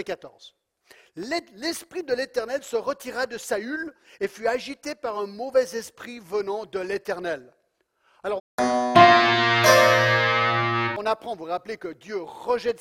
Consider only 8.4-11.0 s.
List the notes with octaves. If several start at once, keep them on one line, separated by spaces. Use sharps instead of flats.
B2
A#2 A#3 F4
D#4 C5 D5